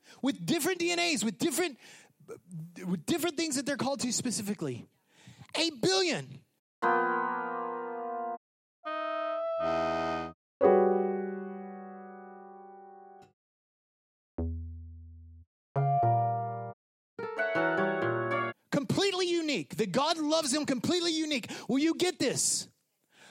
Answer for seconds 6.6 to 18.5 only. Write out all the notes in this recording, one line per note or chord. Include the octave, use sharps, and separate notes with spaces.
F3 A#3 B3 G5
D#4 E5
E2 D#4
G3 F#4 G#4 B4 C#5
E2
C#3 D5 F5 G5
A#2 G3 A#4
A4 A#4
C#5 E5 F#5
E3 F#3 A#4 A5
G3 C#5
A#2
C#5 D5 F5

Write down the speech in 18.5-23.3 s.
completely unique. That God loves them completely unique. Will you get this?